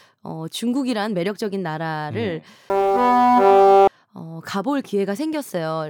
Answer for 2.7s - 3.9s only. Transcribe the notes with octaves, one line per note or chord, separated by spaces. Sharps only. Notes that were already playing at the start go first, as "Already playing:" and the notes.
Already playing: G3
B3
G3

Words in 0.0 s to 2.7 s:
어 중국이란 매력적인 나라를 네.